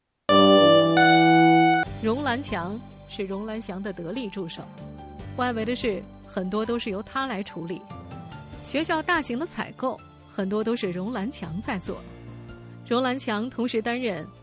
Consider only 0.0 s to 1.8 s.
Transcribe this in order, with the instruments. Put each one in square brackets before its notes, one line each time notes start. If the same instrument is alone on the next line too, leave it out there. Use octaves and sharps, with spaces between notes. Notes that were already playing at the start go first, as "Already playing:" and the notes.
[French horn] G2 [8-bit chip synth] D5
[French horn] E3
[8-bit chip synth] F#5